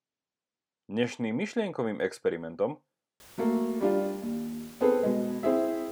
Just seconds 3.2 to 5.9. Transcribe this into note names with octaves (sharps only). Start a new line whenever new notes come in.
F#3 A3 A#3
G3 D4 F4
D#2
B3 C4 G#4 A4 B4
B2 G#3
C4 E4 G#4 E5